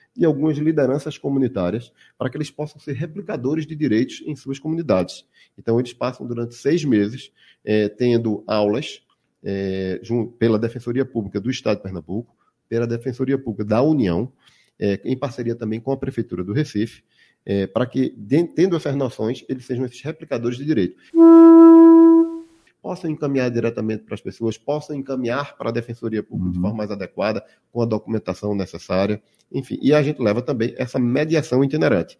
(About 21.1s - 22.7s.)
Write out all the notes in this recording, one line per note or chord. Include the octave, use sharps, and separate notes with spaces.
E4